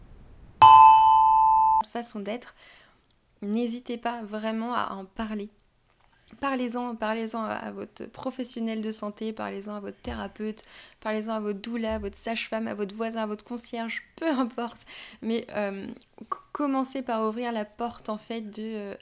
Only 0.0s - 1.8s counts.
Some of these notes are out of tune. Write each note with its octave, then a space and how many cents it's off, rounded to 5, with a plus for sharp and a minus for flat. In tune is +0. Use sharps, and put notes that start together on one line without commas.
A5 +0 C6 -40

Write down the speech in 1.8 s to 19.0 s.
de façon d'être, n'hésitez pas vraiment à en parler. Parlez-en, parlez-en à votre professionnel de santé, parlez-en à votre thérapeute, parlez-en à votre doula, à votre sage-femme, à votre voisin, à votre concierge, peu importe. Mais euh, commencez par ouvrir la porte en fait de euh,